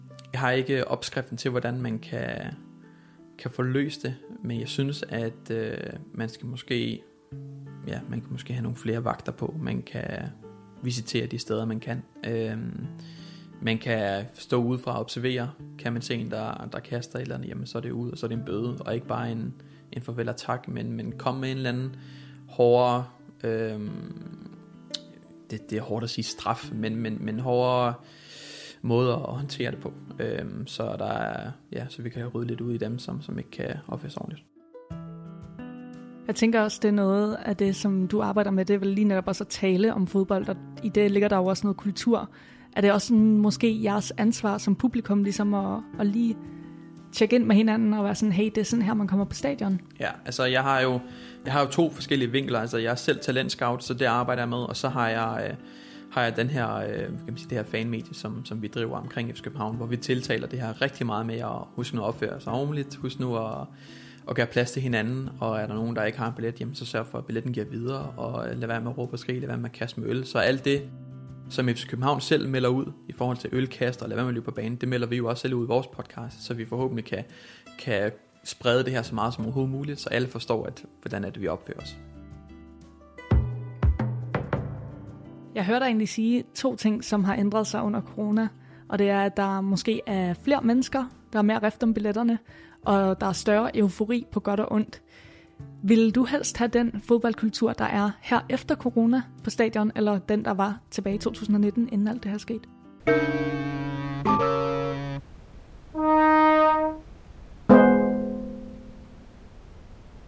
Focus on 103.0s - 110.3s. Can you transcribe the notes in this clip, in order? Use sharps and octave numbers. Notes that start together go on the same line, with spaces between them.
C#3 D4 D#4 A#4 E5 G6 C#7
A2 D#3 G#3 C4 G4 A5 D6
C#3 A#4 C#5 E6
D#4
G#3 B3 C5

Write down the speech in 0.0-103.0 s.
jeg har ikke opskriften til, hvordan man kan, kan få løst det. Men jeg synes, at øh, man skal måske ja, man kan måske have nogle flere vagter på. Man kan visitere de steder, man kan. Øhm, man kan stå udefra og observere. Kan man se en, der, der kaster et eller andet, jamen så er det ud, og så er det en bøde, og ikke bare en, en farvel og tak, men, men kom med en eller anden hårdere, øhm, det, det er hårdt at sige straf, men, men, men hårdere måde at håndtere det på. Øhm, så der er, ja, så vi kan rydde lidt ud i dem, som, som ikke kan opføre sig ordentligt. Jeg tænker også, det er noget af det, som du arbejder med, det er vel lige netop også at tale om fodbold, og i det ligger der jo også noget kultur. Er det også sådan, måske jeres ansvar som publikum, ligesom at, at lige tjekke ind med hinanden og være sådan, hey, det er sådan her, man kommer på stadion? Ja, altså jeg har jo, jeg har jo to forskellige vinkler. Altså jeg er selv talentscout, så det arbejder jeg med, og så har jeg... Øh, har jeg den her, øh, kan man sige, det her fanmedie, som, som vi driver omkring FC København, hvor vi tiltaler det her rigtig meget med at huske nu at opføre sig ordentligt, huske nu at og gøre plads til hinanden, og er der nogen, der ikke har en billet, jamen så sørg for, at billetten giver videre, og øh, lad være med at råbe og skrige, lad være med at kaste med øl. Så alt det, som FC København selv melder ud i forhold til ølkaster og lad være med at løbe på banen, det melder vi jo også selv ud i vores podcast, så vi forhåbentlig kan, kan sprede det her så meget som overhovedet muligt, så alle forstår, at, hvordan er det, vi opfører os. Jeg hørte dig egentlig sige to ting, som har ændret sig under corona, og det er, at der måske er flere mennesker, der er mere rift om billetterne, og der er større eufori på godt og ondt. Vil du helst have den fodboldkultur, der er her efter corona på stadion, eller den, der var tilbage i 2019, inden alt det her skete?